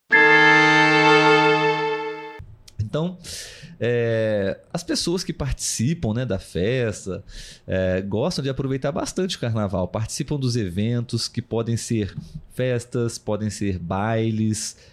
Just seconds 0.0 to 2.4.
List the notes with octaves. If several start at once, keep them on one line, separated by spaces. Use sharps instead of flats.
D#3 A4 G#6 A6 C7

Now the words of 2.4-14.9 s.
Então, é, as pessoas que participam né, da festa é, gostam de aproveitar bastante o carnaval, participam dos eventos que podem ser festas, podem ser bailes,